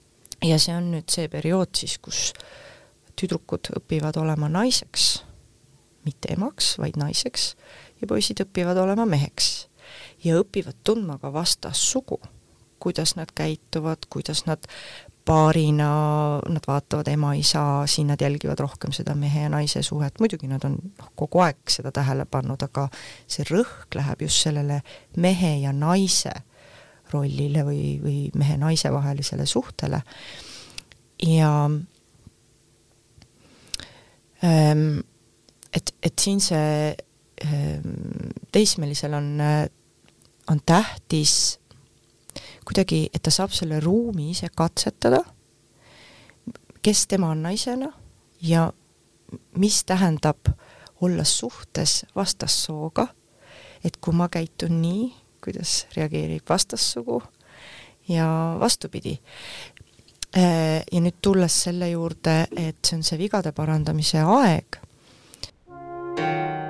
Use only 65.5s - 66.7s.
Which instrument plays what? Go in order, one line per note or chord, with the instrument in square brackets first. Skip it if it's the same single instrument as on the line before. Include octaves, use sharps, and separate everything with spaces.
[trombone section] C#3 F4
[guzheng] D#3 F#3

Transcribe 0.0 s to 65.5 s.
ja see on nüüd see periood siis, kus tüdrukud õpivad olema naiseks, mitte emaks, vaid naiseks, ja poisid õpivad olema meheks. Ja õpivad tundma ka vastassugu, kuidas nad käituvad, kuidas nad paarina, nad vaatavad ema-isa, siin nad jälgivad rohkem seda mehe ja naise suhet, muidugi nad on noh, kogu aeg seda tähele pannud, aga see rõhk läheb just sellele mehe ja naise rollile või, või mehe-naise vahelisele suhtele. Ja ähm, et, et siin see ähm, teismelisel on äh, on tähtis kuidagi, et ta saab selle ruumi ise katsetada, kes tema on naisena ja mis tähendab olla suhtes vastassooga, et kui ma käitun nii, kuidas reageerib vastassugu ja vastupidi. Äh, ja nüüd tulles selle juurde, et see on see vigade parandamise aeg,